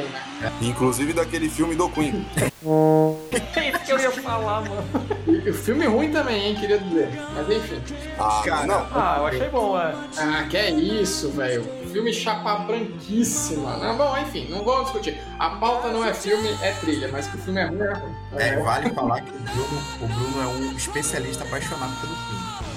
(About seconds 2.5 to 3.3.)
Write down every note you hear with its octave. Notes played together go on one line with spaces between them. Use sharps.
D#3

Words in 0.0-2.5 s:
né? Inclusive daquele filme do Queen.